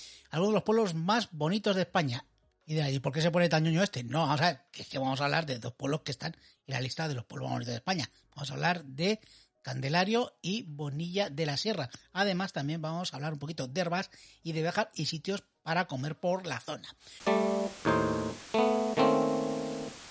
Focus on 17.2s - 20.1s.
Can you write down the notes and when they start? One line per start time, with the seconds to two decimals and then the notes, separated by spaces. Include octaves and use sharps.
17.27 G3 A3 D5
17.85 D#2 A2 D#4 C5
18.54 A3 B3
18.97 D#3 A3 A#3 C4 C#4